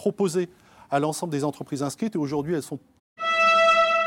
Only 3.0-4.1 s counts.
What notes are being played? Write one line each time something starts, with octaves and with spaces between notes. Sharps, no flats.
E5